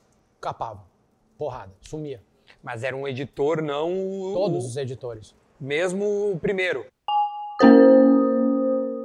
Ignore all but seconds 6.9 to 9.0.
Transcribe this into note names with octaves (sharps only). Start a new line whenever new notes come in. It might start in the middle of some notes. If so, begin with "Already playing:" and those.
G#5
A#3 C#4 A#4 C5 D#6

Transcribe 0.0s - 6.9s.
capava. Porrada, sumia. Mas era um editor, não o- Todos os editores. mesmo o primeiro.